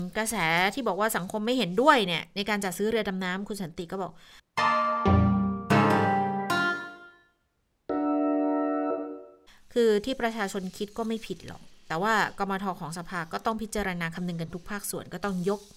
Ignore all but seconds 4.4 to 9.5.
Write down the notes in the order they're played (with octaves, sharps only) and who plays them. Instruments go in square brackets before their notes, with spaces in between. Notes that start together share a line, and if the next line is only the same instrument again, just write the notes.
[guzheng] A#3 [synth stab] D#5 A5 C6
[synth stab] A#1 F2 G3
[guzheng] G#2 F3 [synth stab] C#3 G#3 A4
[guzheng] G3
F4
[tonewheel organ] D4 F#4 A#4 E5